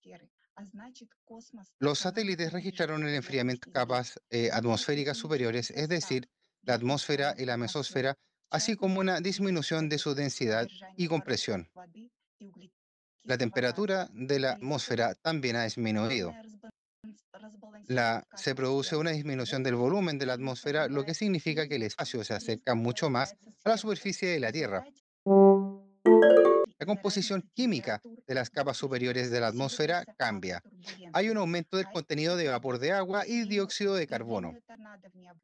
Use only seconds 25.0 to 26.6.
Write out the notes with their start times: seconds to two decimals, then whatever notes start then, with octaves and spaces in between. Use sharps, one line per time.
25.27 G3
26.06 A3 F4
26.22 D5
26.30 C5
26.37 A4
26.45 G4